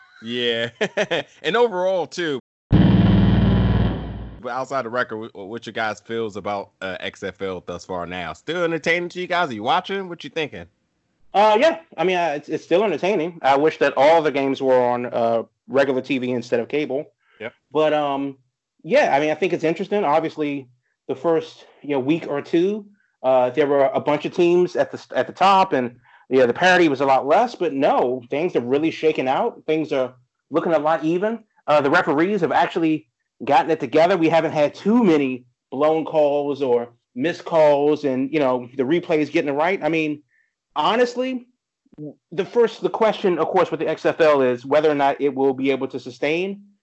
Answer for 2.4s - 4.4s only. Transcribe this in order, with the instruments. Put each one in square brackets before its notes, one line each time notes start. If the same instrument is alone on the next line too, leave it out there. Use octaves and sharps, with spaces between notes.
[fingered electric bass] A#1 G2 D#3